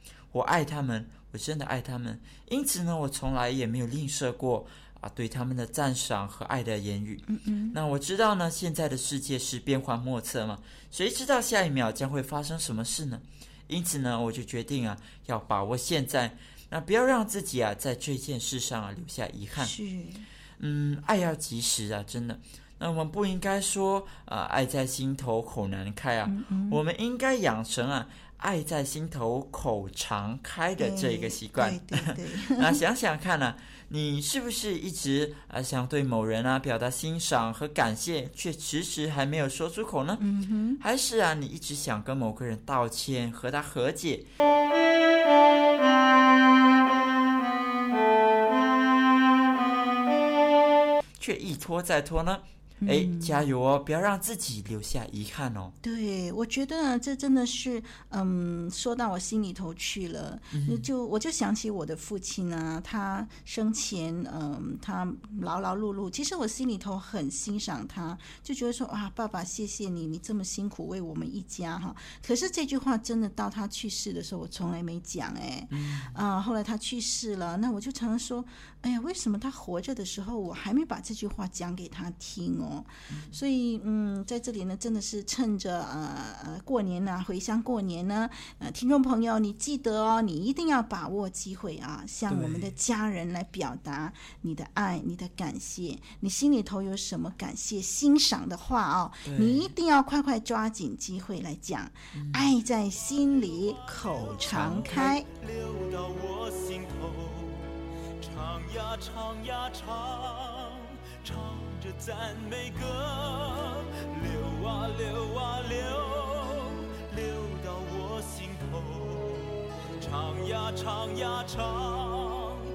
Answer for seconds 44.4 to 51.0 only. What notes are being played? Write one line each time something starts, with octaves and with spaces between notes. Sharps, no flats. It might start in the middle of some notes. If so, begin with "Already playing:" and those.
Already playing: D4
E4
D4
C4
C4
B3
A3
C4
B3
D4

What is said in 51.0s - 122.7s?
却一拖再拖呢？哎，加油哦！不要让自己留下遗憾哦。对，我觉得这真的是，嗯，说到我心里头去了。嗯、就我就想起我的父亲啊，他生前，嗯，他劳劳碌碌，其实我心里头很欣赏他，就觉得说啊，爸爸，谢谢你，你这么辛苦为我们一家哈。可是这句话真的到他去世的时候，我从来没讲哎。嗯。啊，后来他去世了，那我就常常说，哎呀，为什么他活着的时候，我还没把这句话讲给他听哦？所以，嗯，在这里呢，真的是趁着呃呃过年呢、啊，回乡过年呢，呃，听众朋友，你记得哦，你一定要把握机会啊，向我们的家人来表达你的爱、你的感谢，你心里头有什么感谢、欣赏的话哦，你一定要快快抓紧机会来讲，嗯、爱在心里口常开，流到我心头，唱呀唱呀唱。唱着赞美歌，流啊流啊流，流到我心头。唱呀唱呀唱，